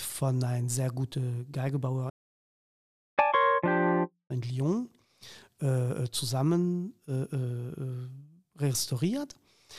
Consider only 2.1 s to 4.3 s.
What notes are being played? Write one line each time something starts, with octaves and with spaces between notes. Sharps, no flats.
D5 G#5 A5
A#4 C#5 C6 C#6
F3 D4 G4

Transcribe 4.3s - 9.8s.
in Lyon äh, zusammen äh, äh, restauriert.